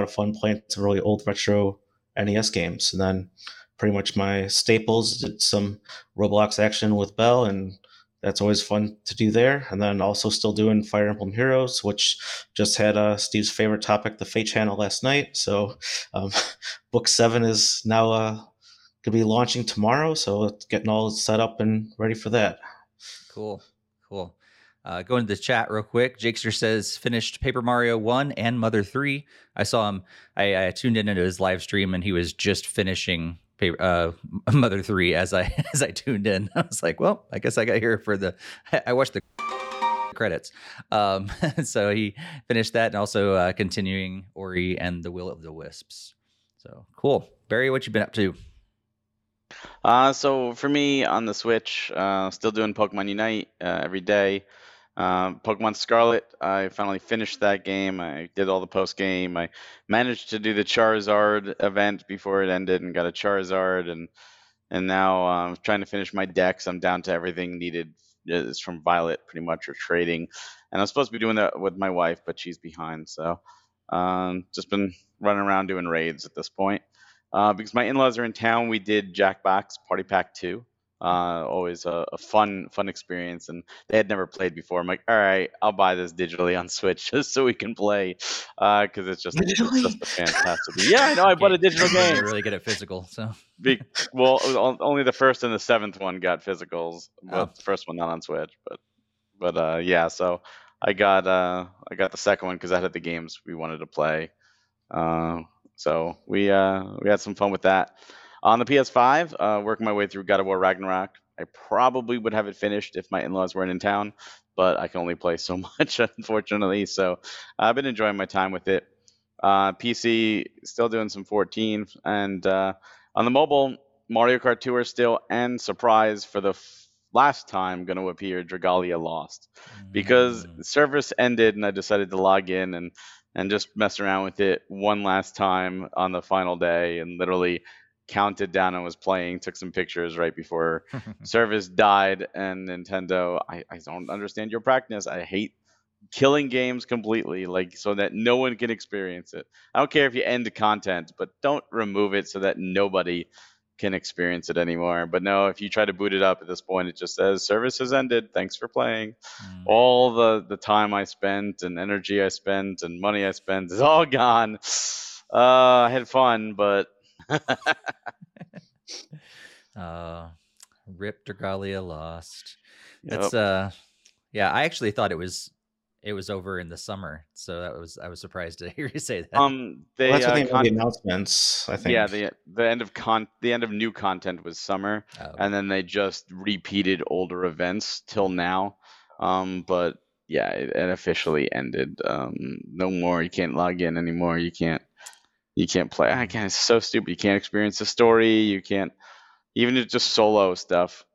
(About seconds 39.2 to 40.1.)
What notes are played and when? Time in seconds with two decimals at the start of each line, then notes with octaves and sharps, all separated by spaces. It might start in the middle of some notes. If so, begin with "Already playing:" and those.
39.39 D6
39.49 G4 C5 D#5 D#6
39.60 D6
39.71 D#6
39.82 A#5 D6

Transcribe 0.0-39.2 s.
of fun playing some really old retro NES games. And then pretty much my staples did some Roblox action with Bell and that's always fun to do there. And then also still doing Fire Emblem Heroes, which just had uh, Steve's favorite topic, the Feh channel last night. So um, book seven is now uh, going to be launching tomorrow. So it's getting all set up and ready for that. Cool. Cool. Uh, go into the chat real quick. Jakester says finished Paper Mario One and Mother Three. I saw him. I, I tuned in into his live stream, and he was just finishing paper, uh, Mother Three as I as I tuned in. I was like, well, I guess I got here for the. I watched the